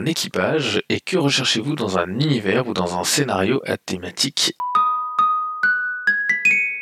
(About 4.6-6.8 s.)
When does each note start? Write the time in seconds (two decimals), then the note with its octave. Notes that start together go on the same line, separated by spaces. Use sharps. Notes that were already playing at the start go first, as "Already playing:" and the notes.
Already playing: B5
4.75 D#6
5.19 D#6
5.63 F#6
6.07 G#6
6.29 B6
6.45 D#7
6.51 C#7